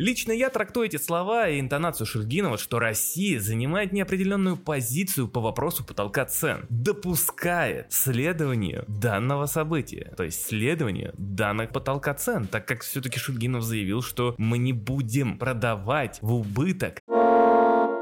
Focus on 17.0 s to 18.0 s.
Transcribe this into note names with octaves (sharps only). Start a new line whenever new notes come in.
A3 A#3 C#4 F4 A#4